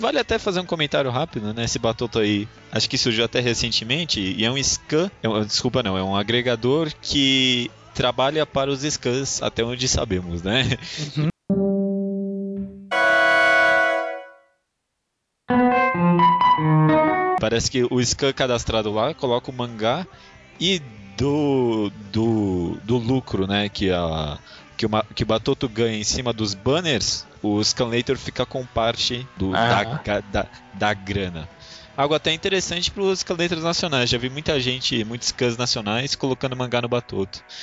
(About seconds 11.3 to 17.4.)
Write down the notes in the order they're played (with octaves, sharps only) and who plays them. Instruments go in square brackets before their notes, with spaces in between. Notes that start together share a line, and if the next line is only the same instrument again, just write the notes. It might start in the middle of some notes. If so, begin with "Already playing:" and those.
[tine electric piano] G3
[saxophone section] E4 B4 C#5 F5 F#5
[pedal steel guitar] B3
C5
F3
B5
B5
D#3
D#4
F#4